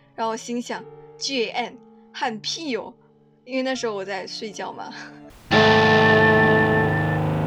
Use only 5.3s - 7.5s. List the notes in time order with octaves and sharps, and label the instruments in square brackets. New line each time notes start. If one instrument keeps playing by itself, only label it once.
[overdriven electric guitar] D#2 G#2 [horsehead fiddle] A3 [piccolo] A6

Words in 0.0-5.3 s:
然后心想 G A N 喊屁哟，因为那时候我在睡觉嘛，